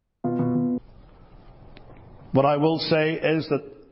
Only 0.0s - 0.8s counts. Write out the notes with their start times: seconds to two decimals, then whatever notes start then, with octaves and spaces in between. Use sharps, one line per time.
0.24 B2 F4
0.39 B2
0.55 B2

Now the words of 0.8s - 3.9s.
What I will say is that